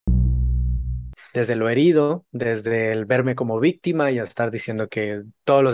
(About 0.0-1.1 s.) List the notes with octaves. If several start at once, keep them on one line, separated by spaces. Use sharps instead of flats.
B1